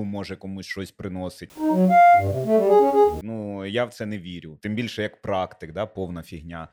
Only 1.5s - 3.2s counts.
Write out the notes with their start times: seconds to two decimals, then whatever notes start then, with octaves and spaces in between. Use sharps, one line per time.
1.58 D#4
1.70 F#3
1.90 F5
2.15 G2
2.28 C3
2.45 A3
2.57 G3
2.68 G#4
2.80 C#4
2.92 G#4
3.05 D#2